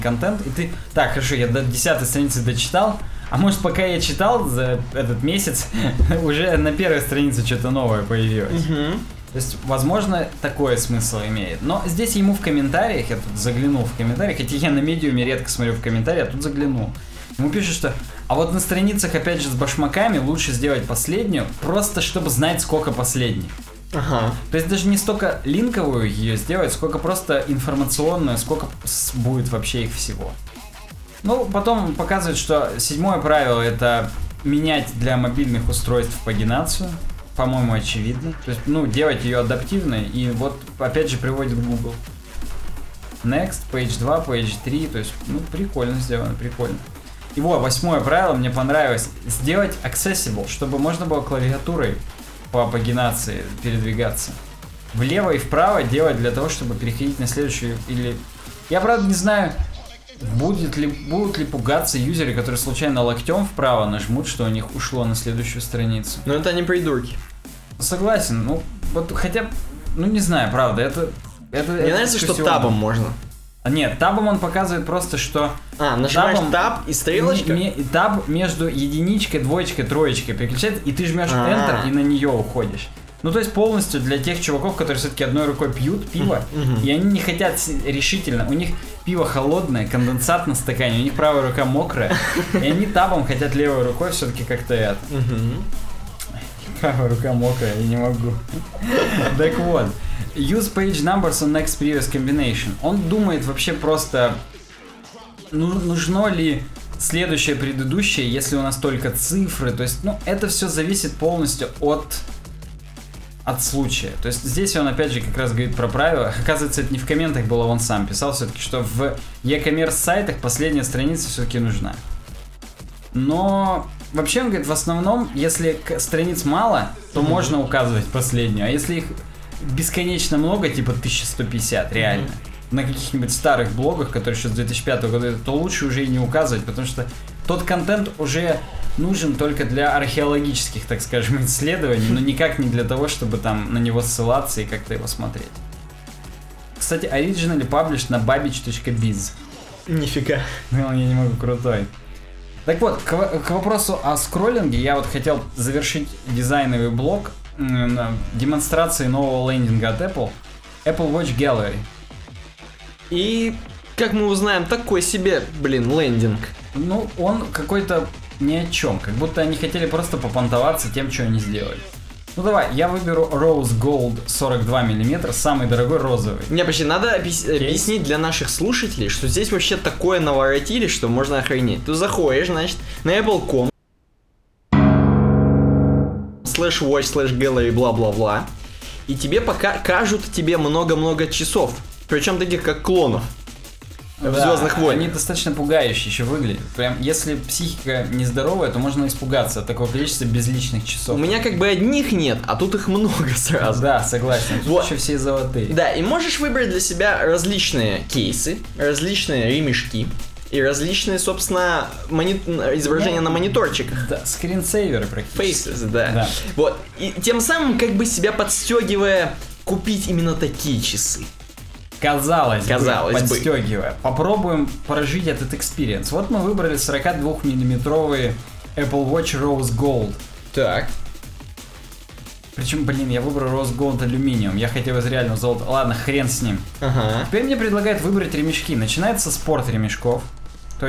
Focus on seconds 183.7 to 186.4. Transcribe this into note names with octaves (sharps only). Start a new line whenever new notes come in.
C#2 F#2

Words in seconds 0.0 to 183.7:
контент, и ты, так, хорошо, я до десятой страницы дочитал, а может, пока я читал за этот месяц, уже на первой странице что-то новое появилось. Мгм. То есть, возможно, такой смысл имеет. Но здесь ему в комментариях, я тут заглянул в комментарии, хотя я на медиуме редко смотрю в комментарии, а тут заглянул. Ему пишут, что а вот на страницах, опять же, с башмаками лучше сделать последнюю, просто чтобы знать, сколько последних. Ага. То есть даже не столько линковую ее сделать, сколько просто информационную, сколько будет вообще их всего. Ну, потом показывает, что седьмое правило это менять для мобильных устройств пагинацию. По-моему, очевидно. То есть, ну, делать ее адаптивной. И вот, опять же, приводит Google. Next, page 2, page 3. То есть, ну, прикольно сделано, прикольно. И вот, восьмое правило мне понравилось. Сделать accessible, чтобы можно было клавиатурой по пагинации передвигаться. Влево и вправо делать для того, чтобы переходить на следующую или... Я, правда, не знаю, будет ли, будут ли пугаться юзеры, которые случайно локтем вправо нажмут, что у них ушло на следующую страницу. Ну, это не придурки. Согласен, ну, вот хотя, ну не знаю, правда, это... это Мне это нравится, что табом можно. А нет, табом он показывает просто, что А, нажимаешь Табом- таб и стрелочка? Ме- ме- таб между единичкой, двоечкой, троечкой переключается, и ты жмешь А. Enter и на нее уходишь. Ну, то есть полностью для тех чуваков, которые все-таки одной рукой пьют пиво, и они не хотят решительно, у них пиво холодное, конденсат на стакане, у них правая рука мокрая, и они табом хотят левой рукой все-таки как-то это. Правая рука мокрая, я не могу. Так вот, use page numbers on next previous combination. Он думает вообще просто, ну, нужно ли следующее предыдущее, если у нас только цифры. То есть, ну, это все зависит полностью от от случая. То есть здесь он опять же как раз говорит про правила. Оказывается, это не в комментах было, он сам писал все-таки, что в e-commerce сайтах последняя страница все-таки нужна. Но вообще он говорит, в основном, если страниц мало, то можно указывать последнюю. А если их бесконечно много, типа 1150, реально, на каких-нибудь старых блогах, которые еще с 2005 года, то лучше уже и не указывать, потому что тот контент уже нужен только для археологических, так скажем, исследований, но никак не для того, чтобы там на него ссылаться и как-то его смотреть. Кстати, originally published на babbage.biz. Нифига. Ну, я не могу, крутой. Так вот, к, к вопросу о скроллинге, я вот хотел завершить дизайновый блок демонстрации нового лендинга от Apple. Apple Watch Gallery. И, как мы узнаем, такой себе, блин, лендинг. Ну, он какой-то ни о чем, как будто они хотели просто попонтоваться тем, что они сделали. Ну давай, я выберу Rose Gold 42 мм, самый дорогой розовый. Не, почти надо объяс- объяснить для наших слушателей, что здесь вообще такое наворотили, что можно охренеть. Ты заходишь, значит, на apple.com